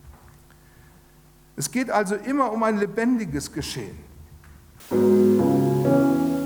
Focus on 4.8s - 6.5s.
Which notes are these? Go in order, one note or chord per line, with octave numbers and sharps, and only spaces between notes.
G#2 F#3 B3
C#2 C#3 F#3 B3
E2 E3 B3 C#4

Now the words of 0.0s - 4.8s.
Es geht also immer um ein lebendiges Geschehen.